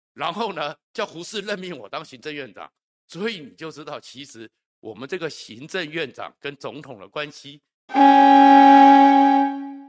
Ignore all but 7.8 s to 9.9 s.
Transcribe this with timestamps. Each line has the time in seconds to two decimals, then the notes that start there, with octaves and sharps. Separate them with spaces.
7.93 C#4 G5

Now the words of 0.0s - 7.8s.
然后呢，叫胡适任命我当行政院长，所以你就知道，其实我们这个行政院长跟总统的关系，